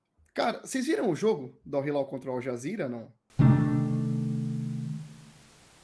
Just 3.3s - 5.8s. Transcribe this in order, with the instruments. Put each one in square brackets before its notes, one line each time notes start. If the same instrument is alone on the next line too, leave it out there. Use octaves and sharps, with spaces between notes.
[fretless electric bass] C3 D#3 A3 D4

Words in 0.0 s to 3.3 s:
cara, vocês viram o jogo do Al Hilal contra o Al Jazeera, não?